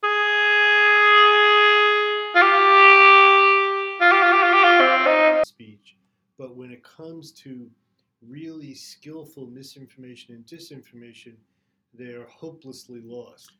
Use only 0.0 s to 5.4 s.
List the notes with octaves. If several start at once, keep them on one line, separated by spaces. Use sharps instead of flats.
G#4
F4
G4
F4
G4
F4
G4
F4
G4
F4
C4
D#4